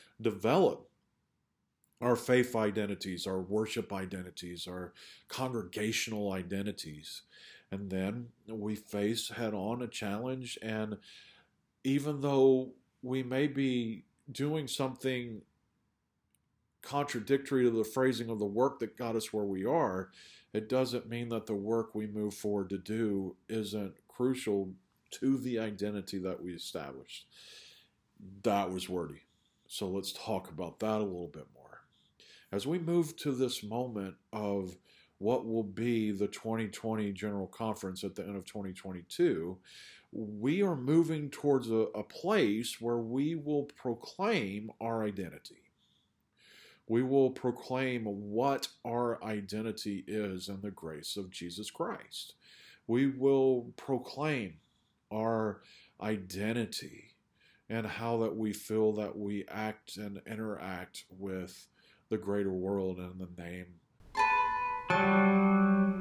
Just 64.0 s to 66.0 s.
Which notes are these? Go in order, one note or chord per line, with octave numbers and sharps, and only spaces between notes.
B4 A5 C6
F#3 G3 A5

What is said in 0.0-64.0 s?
develop our faith identities, our worship identities, our congregational identities. And then we face head on a challenge. And even though we may be doing something contradictory to the phrasing of the work that got us where we are, it doesn't mean that the work we move forward to do isn't crucial to the identity that we established. That was wordy. So let's talk about that a little bit more. As we move to this moment of what will be the 2020 General Conference at the end of 2022, we are moving towards a, a place where we will proclaim our identity. We will proclaim what our identity is in the grace of Jesus Christ. We will proclaim our identity and how that we feel that we act and interact with the greater world in the name